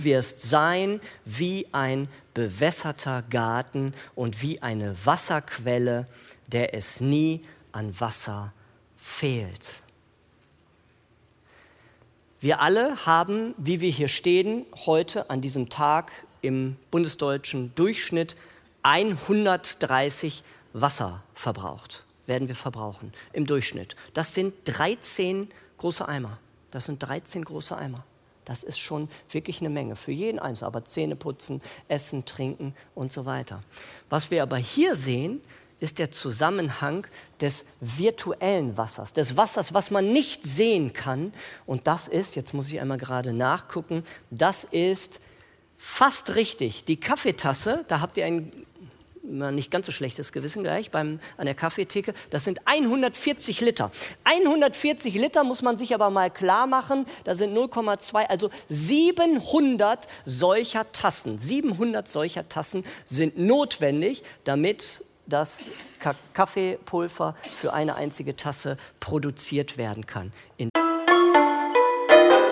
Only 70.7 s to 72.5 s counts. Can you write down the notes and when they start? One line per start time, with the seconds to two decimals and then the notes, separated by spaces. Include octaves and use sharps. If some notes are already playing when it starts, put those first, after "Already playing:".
70.75 E4
71.08 F4 C#6
71.34 D4
71.75 B4
72.09 D#3 B3 F4 D#5
72.30 G#3 B3 G4 C5